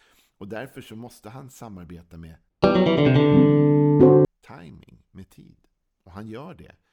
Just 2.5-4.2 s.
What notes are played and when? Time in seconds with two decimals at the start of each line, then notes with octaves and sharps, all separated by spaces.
2.63 G3 B3 E4 B4
2.75 F#3
2.86 E3
2.98 D3
3.06 C3
3.16 D3
3.32 E3 G3 C4
4.00 C4 F#4 C5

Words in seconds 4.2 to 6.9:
timing, med tid. Och han gör det